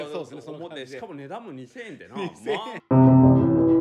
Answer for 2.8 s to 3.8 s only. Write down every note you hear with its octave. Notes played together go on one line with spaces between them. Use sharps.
C3
C3
A1
A2
E3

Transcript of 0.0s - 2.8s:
そうそうそうそう。ですね思ってしかも値段も2000円でな。2000円。